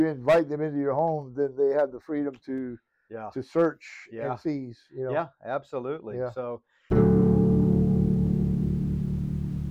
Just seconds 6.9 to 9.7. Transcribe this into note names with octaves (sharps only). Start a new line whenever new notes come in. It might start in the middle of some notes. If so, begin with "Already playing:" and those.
D#1 D2 F#3 A3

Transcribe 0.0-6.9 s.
you invite them into your home, then they have the freedom to yeah. to search Yeah. and seize. You know. Yeah, absolutely. Yeah. So,